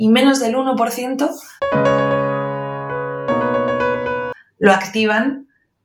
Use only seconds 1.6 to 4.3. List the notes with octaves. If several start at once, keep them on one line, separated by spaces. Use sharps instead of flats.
C#5
C#3 G#3 C#4 B4 D#5
C#5
C#5
C#5
B4
B2 A#3 D#4 C#5
B4
C#5
C#5
B4
B4
B4